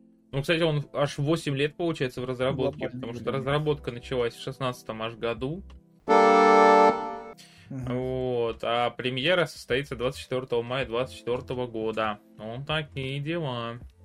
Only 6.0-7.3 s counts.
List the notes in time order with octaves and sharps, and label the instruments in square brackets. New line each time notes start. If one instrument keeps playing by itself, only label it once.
[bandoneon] G3 A#3 D4 A4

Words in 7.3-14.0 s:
Угу. Вот, а премьера состоится 24 мая 2024 года. Ну, такие дела.